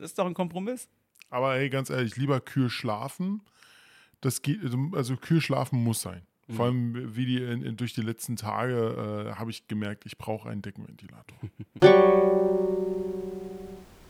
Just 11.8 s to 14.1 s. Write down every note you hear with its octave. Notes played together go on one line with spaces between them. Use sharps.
F#3 G3 C#6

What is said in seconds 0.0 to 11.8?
Das ist doch ein Kompromiss. Aber ey, ganz ehrlich, lieber kühl schlafen. Das geht, also kühl schlafen muss sein. Vor allem wie die in, in, durch die letzten Tage äh, habe ich gemerkt, ich brauche einen Deckenventilator.